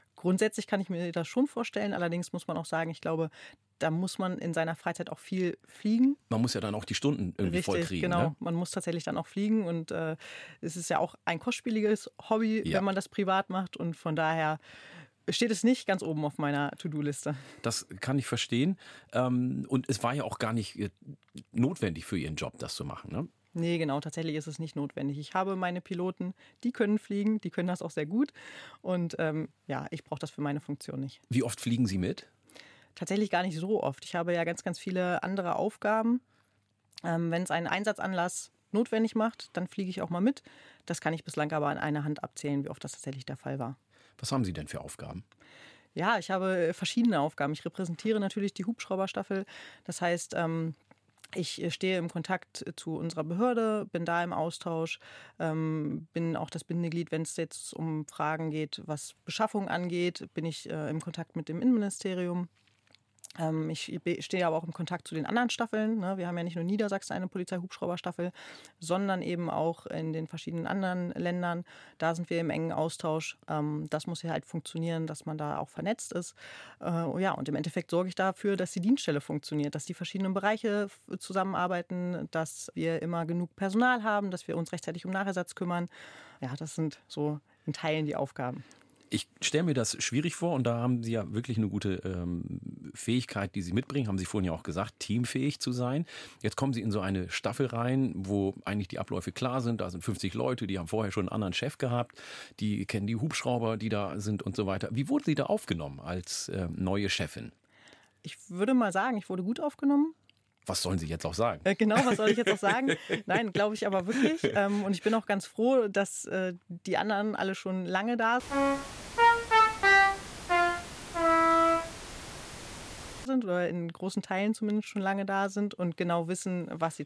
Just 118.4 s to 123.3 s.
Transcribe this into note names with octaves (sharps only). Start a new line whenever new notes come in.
C#4
A#4
A4
G4
F4
E4